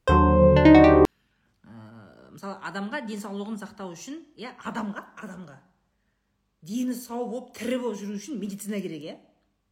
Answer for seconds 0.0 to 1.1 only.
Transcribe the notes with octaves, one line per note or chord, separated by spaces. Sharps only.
D#2 D3 F#3 C5
D4
D#4
F#4
G4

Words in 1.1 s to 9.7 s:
Ә, мысалы адамға денсаулығын сақтау үшін иә адамға адамға. Дені сау болып тірі болып жүру үшін медицина керек иә.